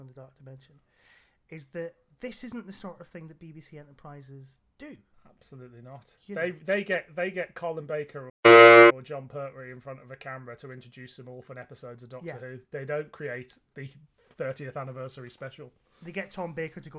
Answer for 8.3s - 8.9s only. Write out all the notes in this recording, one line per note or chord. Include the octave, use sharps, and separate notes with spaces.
A#2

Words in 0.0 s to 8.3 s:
of the Dark Dimension is that this isn't the sort of thing that BBC Enterprises do. Absolutely not. You They know. they get they get Colin Baker